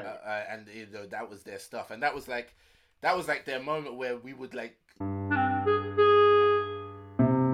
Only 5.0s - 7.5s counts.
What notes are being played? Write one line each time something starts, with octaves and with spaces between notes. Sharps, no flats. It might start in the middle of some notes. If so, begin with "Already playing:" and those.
Already playing: G2
D4
C4
G#4
G#4
C3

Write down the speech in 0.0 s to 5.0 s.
uh, uh, and you know that was their stuff, and that was like, that was like their moment where we would like